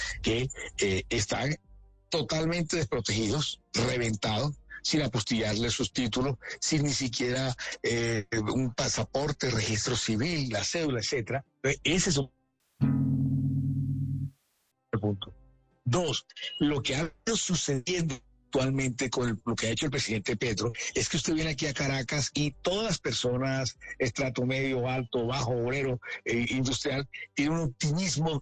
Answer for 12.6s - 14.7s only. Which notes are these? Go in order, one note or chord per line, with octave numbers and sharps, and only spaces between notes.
G1 C#3 A3 C4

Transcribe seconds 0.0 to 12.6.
que eh, están totalmente desprotegidos, reventados, sin apostillarle sus títulos, sin ni siquiera eh, un pasaporte, registro civil, la cédula, etcétera. Ese es un